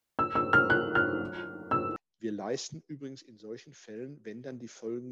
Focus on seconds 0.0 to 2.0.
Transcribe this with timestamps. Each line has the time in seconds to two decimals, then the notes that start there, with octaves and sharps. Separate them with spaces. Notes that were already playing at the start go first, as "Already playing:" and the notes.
0.19 E6
0.35 E6
0.53 F6
0.70 F#6
0.95 F6
1.71 E6